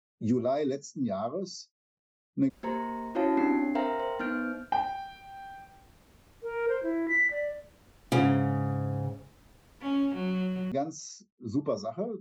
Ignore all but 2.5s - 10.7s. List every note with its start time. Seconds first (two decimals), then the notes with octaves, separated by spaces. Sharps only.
2.63 A#3 G4 C5 A#5
3.15 C#4 E4 F#4 C#5 F5 A5
3.37 C4 D4 G4 C7
3.75 A#4 C5 E5 F5 G5 A#5
4.00 C5
4.19 B3 D#4 F6 G6 D7
4.72 G5
6.43 A#4
6.68 C5
6.83 E4
7.08 B6
7.31 D5
8.12 G#2 C#3
9.81 C#4
10.15 F#3